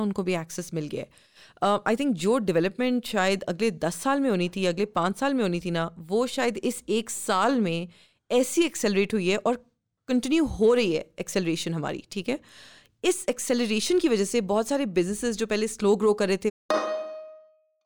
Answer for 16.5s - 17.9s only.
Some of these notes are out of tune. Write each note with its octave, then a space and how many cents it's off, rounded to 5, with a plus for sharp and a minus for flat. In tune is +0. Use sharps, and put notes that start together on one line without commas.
D#5 +10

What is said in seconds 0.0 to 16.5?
उनको भी एक्सेस मिल गया आई थिंक जो डेवलपमेंट शायद अगले दस साल में होनी थी, अगले पाँच साल में होनी थी ना, वो शायद इस एक साल में ऐसी एक्सेलरेट हुई है और कंटिन्यू हो रही है एक्सेलरेशन हमारी ठीक है? इस एक्सेलरेशन की वजह से बहुत सारे बिजनेसेस जो पहले स्लो ग्रो कर रहे थे